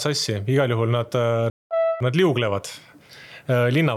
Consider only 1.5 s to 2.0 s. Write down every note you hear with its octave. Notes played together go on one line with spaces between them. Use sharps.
E5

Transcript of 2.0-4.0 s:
nad liuglevad linna